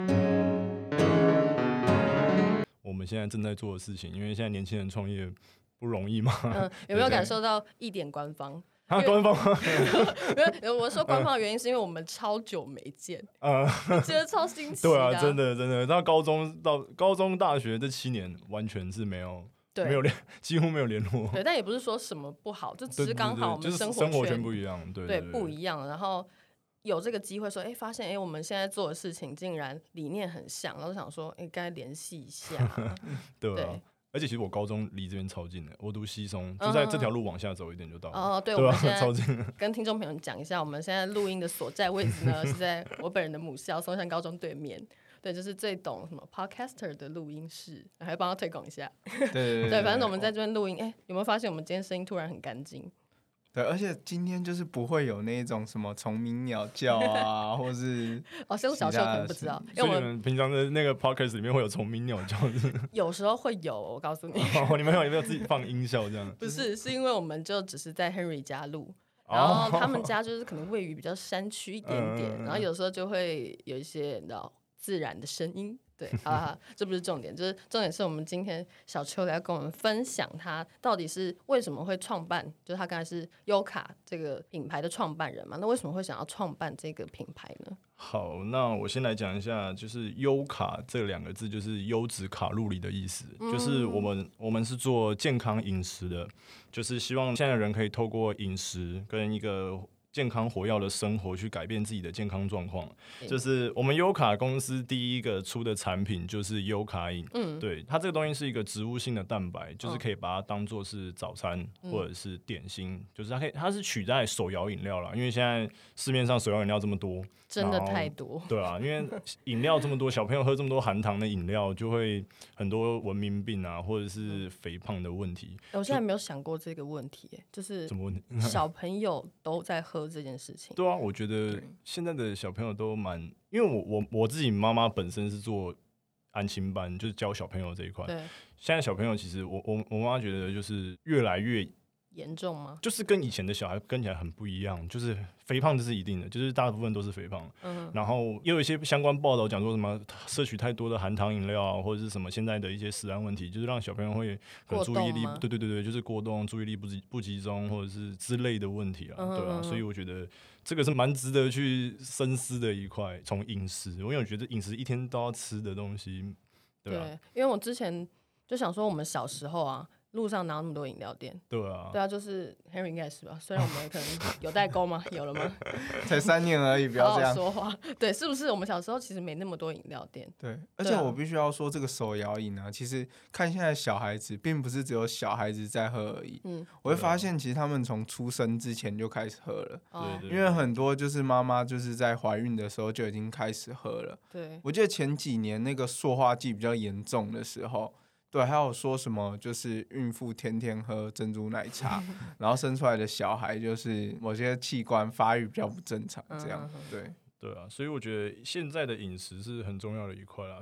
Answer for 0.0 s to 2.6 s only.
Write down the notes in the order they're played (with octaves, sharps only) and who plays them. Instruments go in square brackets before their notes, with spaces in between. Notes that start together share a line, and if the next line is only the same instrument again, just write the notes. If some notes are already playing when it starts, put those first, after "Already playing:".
Already playing: [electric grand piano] F#3
[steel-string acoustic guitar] G#2 G#3 C#4
[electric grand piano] D3
[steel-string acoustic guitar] G#2 G#3 C#4 [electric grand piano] E3
[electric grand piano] D3
B2
B2
[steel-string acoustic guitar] G#2 G#3 C#4 [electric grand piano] C#3
[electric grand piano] C#3
D3
F#3
G#3
A3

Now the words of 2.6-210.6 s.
我们现在正在做的事情。因为现在年轻人创业不容易嘛，嗯， 有没有感受到一点官方？啊官方没有，我说官方的原因是因为我们超久没见， 呃。觉得超新奇、对啊，真。的真的，到高中到高中大学这七年，完全是没有对没有联，几乎没有联络。对，但也不是说什么不好，就只是刚好我们对对就是活生活圈圈不一样，对对对不一样，然后有这个机会说，哎，发现哎，我们现在做的事情竟然理念很像，然后想说，哎，该联系一下。对啊对。而且其实我高中离这边超近的，我读西松，就在这条路往下走一点就到了。哦，对，我对啊们现， 超近。跟听众朋友讲一下，我们现在录音的所在位置呢是在我本人的母校松山高中对面。对，就是最懂什么 podcaster 的录音室，还帮他推广一下。对对 对，反正我们在这边录音，哎，有没有发现我们今天声音突然很干净？对，而且今天就是不会有那种什么虫鸣鸟叫啊， 或是哦，所以我小时候可能不知道，因为我们们平常的那个 podcast 里面会有虫鸣鸟叫，有时候会有，我告诉你，哦你们有有没有自己放音效这样？不是，是因为我们就只是在 Henry 家录，哦。然后他们家就是可能位于比较山区一点点，嗯。然后有时候就会有一些你知道自然的声音。对，好 好，这不是重点，就是重点是我们今天小秋来跟我们分享他到底是为什么会创办，就是他刚才是优卡这个品牌的创办人嘛，那为什么会想要创办这个品牌呢？好，那我先来讲一下，就是优卡这两个字，就是优质卡路里的意思，就是我们我们是做健康饮食的，就是希望现在的人可以透过饮食跟一个。健康活药的生活，去改变自己的健康状况，就是我们优卡公司第一个出的产品就是优卡饮。嗯，对，它这个东西是一个植物性的蛋白，就是可以把它当做是早餐或者是点心，就是它可以它是取代手摇饮料啦，因为现在市面上手摇饮料这么多，真的太多，对啊，因为饮料这么多，小朋友喝这么多含糖的饮料，就会很多文明病啊，或者是肥胖的问题。我现在没有想过这个问题，哎就是什么问题？小朋友都在喝这件事情。对啊，我觉得现在的小朋友都蛮，因为我我我自己妈妈本身是做安亲班，就是教小朋友这一块。对，现在小朋友其实我我我妈妈觉得就是越来越严重吗？就是跟以前的小孩跟起来很不一样，就是肥胖这是一定的，就是大部分都是肥胖。嗯，然后也有一些相关报道讲说什么摄取太多的含糖饮料啊，或者是什么现在的一些食安问题，就是让小朋友会注意力，对对对对，就是过动、注意力不集不集中，或者是之类的问题啊，对啊，所以我觉得这个是蛮值得去深思的一块。从饮食，因为我觉得饮食一天都要吃的东西，对啊，因为我之前就想说，我们小时候啊。路上哪有那么多饮料店？对啊，对啊，就是 Henry 应该是吧？虽然我们可能有代沟吗？有了吗？才三年而已，不要这样说话。对，是不是我们小时候其实没那么多饮料店？对，而且我必须要说，这个手摇饮啊，其实看现在小孩子，并不是只有小孩子在喝而已。嗯，我会发现，其实他们从出生之前就开始喝了。对，因为很多就是妈妈就是在怀孕的时候就已经开始喝了。对，我记得前几年那个塑化剂比较严重的时候。对，还有说什么就是孕妇天天喝珍珠奶茶，然后生出来的小孩就是某些器官发育比较不正常，这样对。对啊，所以我觉得现在的饮食是很重要的一块啦。